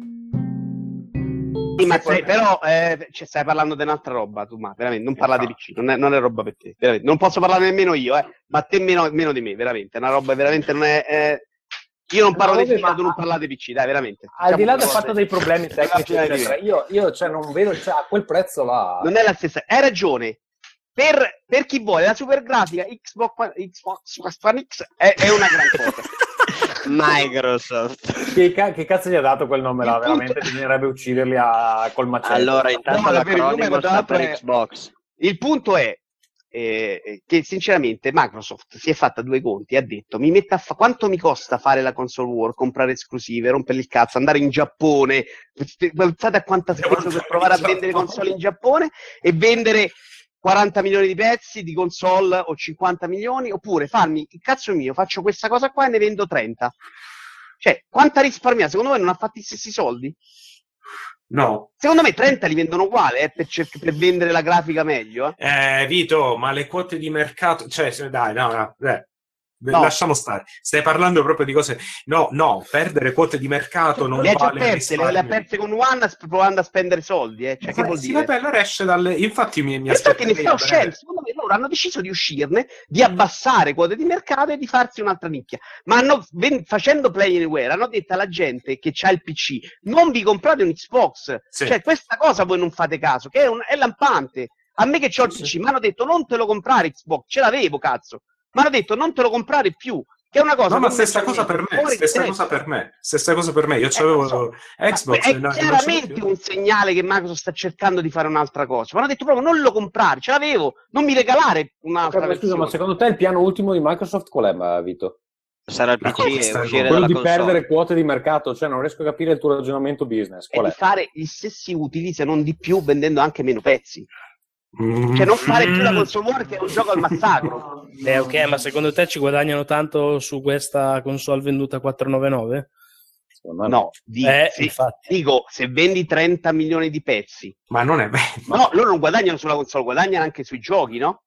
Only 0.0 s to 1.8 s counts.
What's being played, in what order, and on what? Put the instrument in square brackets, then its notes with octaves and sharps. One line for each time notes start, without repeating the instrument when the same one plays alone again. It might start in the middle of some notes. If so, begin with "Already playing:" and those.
Already playing: [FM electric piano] A#3
[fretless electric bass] C3 F#3 A3 C4
[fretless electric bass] D2 C3 D#3 F#3 [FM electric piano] C4
[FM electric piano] A4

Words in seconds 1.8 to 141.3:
Sì, ma sei- però eh, cioè, stai parlando di un'altra roba, tu, ma veramente, non parla di Infatti. PC, non è, non è roba per te, veramente. Non posso parlare nemmeno io, eh, ma te meno, meno di me, veramente, è una roba veramente non è... eh, Io non parlo No, di film, ma- tu non parlare di PC, dai, veramente. Al di là del fatto dei problemi tecnici, io, io cioè, non vedo, cioè, a quel prezzo là... Non è la stessa, hai ragione. Per, per chi vuole la super grafica, Xbox, One- Xbox One X è, è una gran cosa. Microsoft. Che, ca- che cazzo gli ha dato quel nome là? Punto- Veramente bisognerebbe ucciderli a, col macello. Allora, intanto No, l'acronimo sta per è- Xbox. Il punto è eh, che sinceramente Microsoft si è fatta due conti e ha detto mi metta a fa- quanto mi costa fare la console war, comprare esclusive, rompere il cazzo, andare in Giappone, pensate a quanto ha speso per provare a vendere console in Giappone e vendere 40 milioni di pezzi di console o 50 milioni, oppure farmi il cazzo mio, faccio questa cosa qua e ne vendo 30. Cioè, quanta risparmia? Secondo me non ha fatto gli stessi soldi? No. Secondo me 30 li vendono uguali eh, per, cer- per vendere la grafica meglio. eh. Eh, Vito, ma le quote di mercato, cioè, dai, no, no, eh, No. lasciamo stare. Stai parlando proprio di cose. No, no, perdere quote di mercato non Le ha già vale perse, le, le ha perse con One provando a spendere soldi. Eh. Cioè, che Eh, vuol sì, dire? vabbè, allora esce dalle. Infatti, mi, mi infatti ne sta uscendo. breve. Secondo me loro hanno deciso di uscirne, di abbassare quote di mercato e di farsi un'altra nicchia. Ma hanno, ven- facendo Play Anywhere hanno detto alla gente che ha il PC non vi comprate un Xbox. Sì. Cioè, questa cosa voi non fate caso, che è, un- è lampante. A me che ho il PC, sì. mi hanno detto non te lo comprare Xbox, ce l'avevo cazzo. Mi hanno detto non te lo comprare più. Che è una cosa No, ma stessa cosa per me, di stessa cosa per me, stessa cosa per me. Io Eh, c'avevo lo so. Xbox Ma è no- chiaramente un segnale che Microsoft sta cercando di fare un'altra cosa. Ma hanno detto proprio non lo comprare, ce l'avevo, non mi regalare un'altra ma scusa, ma secondo te il piano ultimo di Microsoft qual è, ma, Vito? Sarà il Ma PC e uscire Quello di console. perdere quote di mercato, cioè non riesco a capire il tuo ragionamento business. È Qual di è? fare gli stessi utili, se non di più, vendendo anche meno pezzi. Cioè non fare più la console war che è un gioco al massacro. Eh, ok, ma secondo te ci guadagnano tanto su questa console venduta a 499? Secondo me No, di- Eh, se- infatti. dico, se vendi 30 milioni di pezzi, Ma non è vero. no, loro non guadagnano sulla console, guadagnano anche sui giochi, no?